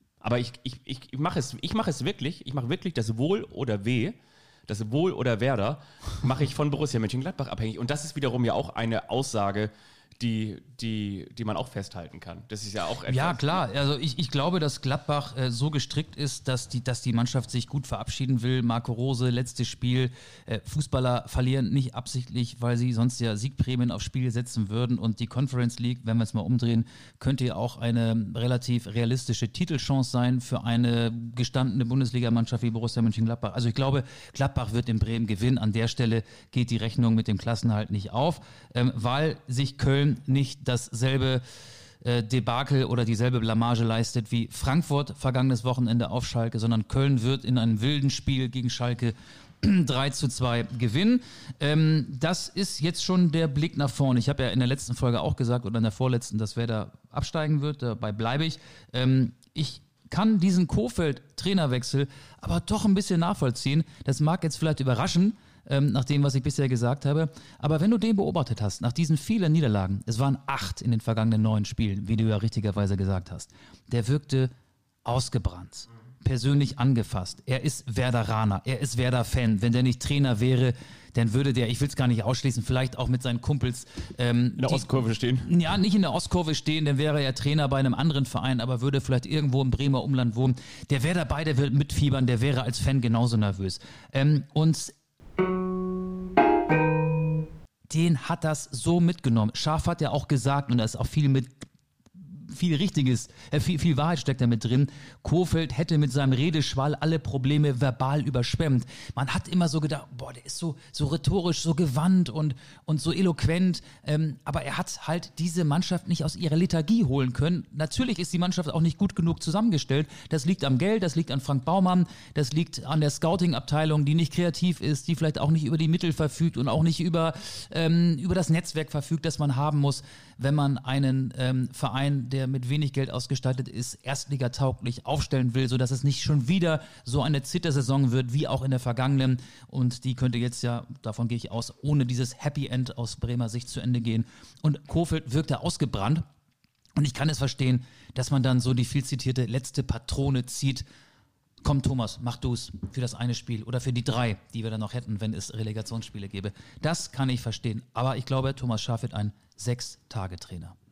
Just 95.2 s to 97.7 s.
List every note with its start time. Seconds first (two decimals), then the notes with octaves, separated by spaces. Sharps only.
95.39 F#3
96.37 D#4 F4 G4 G#4 C5 F5
96.69 D#3 D#4 A#4 B4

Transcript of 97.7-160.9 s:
den hat das so mitgenommen. Scharf hat ja auch gesagt, und da ist auch viel mit viel Richtiges, äh, viel, viel Wahrheit steckt da mit drin. Kofeld hätte mit seinem Redeschwall alle Probleme verbal überschwemmt. Man hat immer so gedacht, boah, der ist so, so rhetorisch, so gewandt und, und so eloquent. Ähm, aber er hat halt diese Mannschaft nicht aus ihrer Lethargie holen können. Natürlich ist die Mannschaft auch nicht gut genug zusammengestellt. Das liegt am Geld, das liegt an Frank Baumann, das liegt an der Scouting-Abteilung, die nicht kreativ ist, die vielleicht auch nicht über die Mittel verfügt und auch nicht über, ähm, über das Netzwerk verfügt, das man haben muss, wenn man einen ähm, Verein, der mit wenig Geld ausgestattet ist, erstligatauglich aufstellen will, sodass es nicht schon wieder so eine Zittersaison wird, wie auch in der vergangenen. Und die könnte jetzt ja, davon gehe ich aus, ohne dieses Happy End aus Bremer Sicht zu Ende gehen. Und Kofeld wirkte ausgebrannt. Und ich kann es verstehen, dass man dann so die viel zitierte letzte Patrone zieht. Komm, Thomas, mach du's für das eine Spiel oder für die drei, die wir dann noch hätten, wenn es Relegationsspiele gäbe. Das kann ich verstehen. Aber ich glaube, Thomas Schaaf wird ein Sechs-Tage-Trainer.